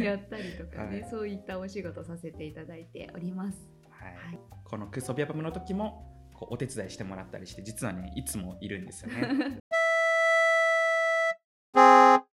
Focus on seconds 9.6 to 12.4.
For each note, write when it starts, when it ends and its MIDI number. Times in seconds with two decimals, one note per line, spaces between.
9.72 11.30 76
11.76 12.15 60
11.76 12.15 68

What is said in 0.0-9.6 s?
やったりとかね、はい。そういったお仕事させていただいております。はい。はい。この空想ビアパブの時もこうお手伝いしてもらったりして実はねいつもいるんですよね。